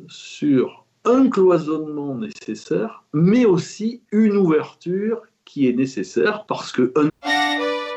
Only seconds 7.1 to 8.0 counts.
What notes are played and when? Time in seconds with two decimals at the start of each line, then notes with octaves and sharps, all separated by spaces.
7.23 D4 F5 F#5 A#6
7.59 B4 D5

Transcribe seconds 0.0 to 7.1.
sur un cloisonnement nécessaire, mais aussi une ouverture qui est nécessaire parce qu'un